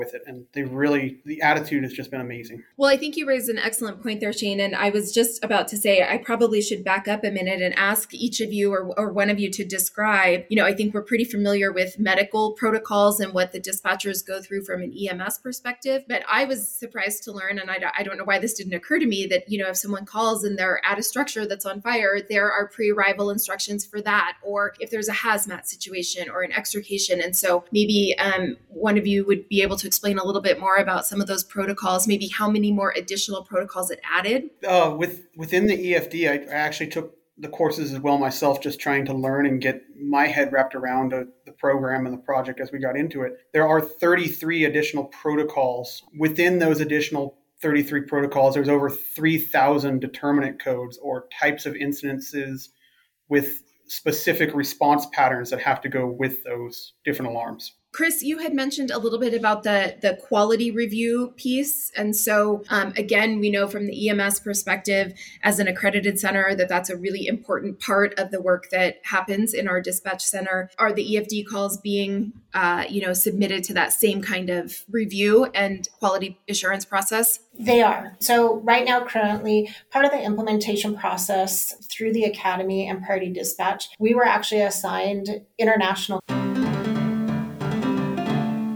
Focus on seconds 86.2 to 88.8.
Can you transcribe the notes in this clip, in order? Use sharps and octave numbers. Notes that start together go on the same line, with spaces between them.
C2 C3 G3 C4
C4
F2 D3 A3
G3
A3
F2 D3 A3
F2 D3
F2 D3 G3
A3
G3 C4
F2 D3
F4
F2 D3 A3 D4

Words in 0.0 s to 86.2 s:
with it. And they really, the attitude has just been amazing. Well, I think you raised an excellent point there, Shane. And I was just about to say, I probably should back up a minute and ask each of you or, or one of you to describe. You know, I think we're pretty familiar with medical protocols and what the dispatchers go through from an EMS perspective. But I was surprised to learn, and I, I don't know why this didn't occur to me, that, you know, if someone calls and they're at a structure that's on fire, there are pre arrival instructions for that. Or if there's a hazmat situation or an extrication. And so maybe maybe um, one of you would be able to explain a little bit more about some of those protocols, maybe how many more additional protocols it added? Uh, with within the EFD, I, I, actually took the courses as well myself, just trying to learn and get my head wrapped around a, the program and the project as we got into it. There are 33 additional protocols. Within those additional 33 protocols, there's over 3,000 determinant codes or types of incidences with specific response patterns that have to go with those different alarms. Chris, you had mentioned a little bit about the the quality review piece, and so um, again, we know from the EMS perspective, as an accredited center, that that's a really important part of the work that happens in our dispatch center. Are the EFD calls being, uh, you know, submitted to that same kind of review and quality assurance process? They are. So, right now, currently, part of the implementation process through the Academy and Priority Dispatch, we were actually assigned international